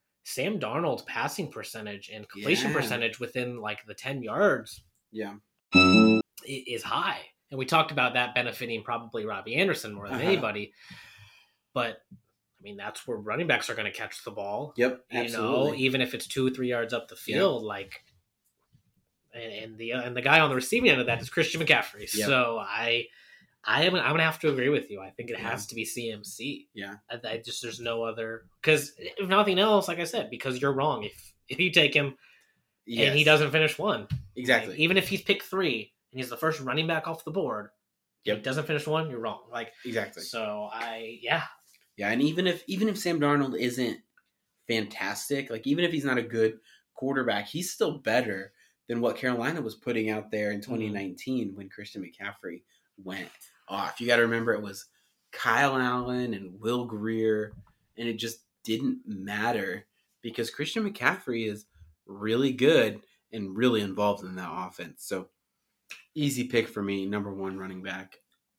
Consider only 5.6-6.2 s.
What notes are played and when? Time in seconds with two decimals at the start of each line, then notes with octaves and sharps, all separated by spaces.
5.74 F#2 E6
5.94 A2